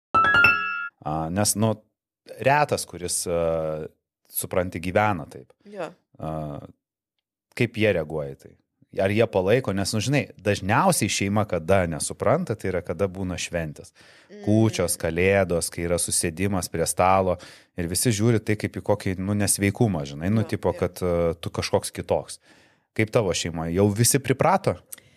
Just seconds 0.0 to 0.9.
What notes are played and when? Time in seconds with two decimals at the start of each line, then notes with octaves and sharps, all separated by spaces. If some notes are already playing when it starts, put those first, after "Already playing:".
0.15 E6
0.24 G#6
0.34 F6
0.44 E7